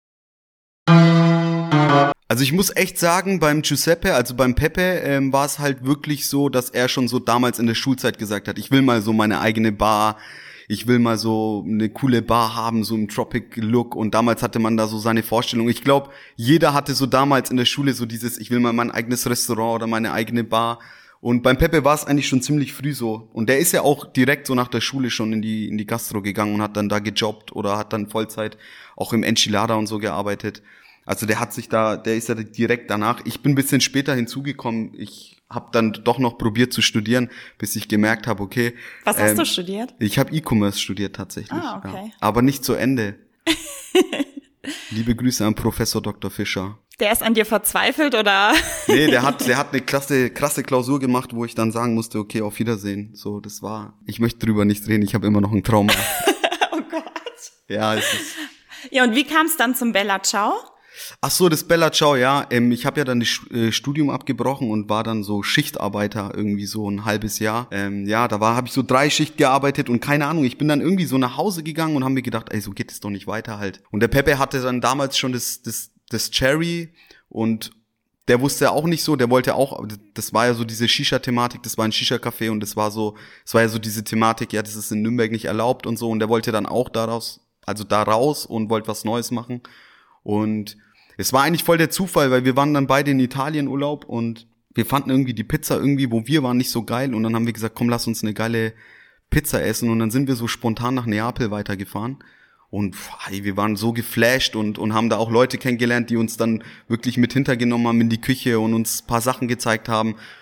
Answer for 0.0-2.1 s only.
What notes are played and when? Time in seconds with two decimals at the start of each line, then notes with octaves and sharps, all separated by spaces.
0.87 E3
1.71 D3
1.89 C#3